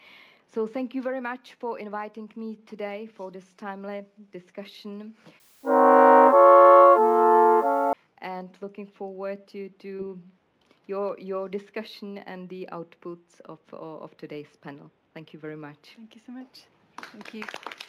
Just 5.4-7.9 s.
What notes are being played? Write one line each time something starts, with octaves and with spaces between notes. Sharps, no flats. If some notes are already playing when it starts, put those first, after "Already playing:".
C4 D#4 A#4 C#5 F#5
F4 A4 C#5
A#3 F4 A4
C#4 A4 C#5 F5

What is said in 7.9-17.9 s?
and looking forward to, to your, your discussion and the outputs of, of today's panel. Thank you very much. Thank you so much. Thank you.